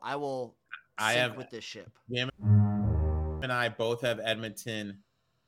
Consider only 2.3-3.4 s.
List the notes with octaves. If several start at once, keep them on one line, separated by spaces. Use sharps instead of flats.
G#2
D#2